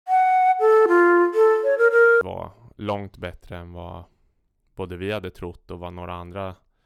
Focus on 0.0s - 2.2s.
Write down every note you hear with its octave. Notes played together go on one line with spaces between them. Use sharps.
F#5
A4
F4
A4
C#5
A#4
A#4